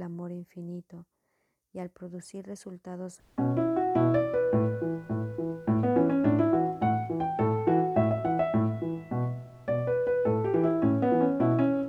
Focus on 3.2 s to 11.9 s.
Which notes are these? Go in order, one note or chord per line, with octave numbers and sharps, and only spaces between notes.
B2 C#4
E4
F#4
B2 E4
D5
B4
A2
E3
A2
E3
A2
B3
E3 C#4
C#4
A2 D4
E4
E3 F#4
A2 F#5
E3
G5
A2 A4
E3 F#4
A2 E5
E5
E3 F#5
E5
A2
E3
B2
B2 D5
B4
B4
A2 A4
G4
E3
E4
A2 C#4
B3
E3
C#4
B2 E4
C#4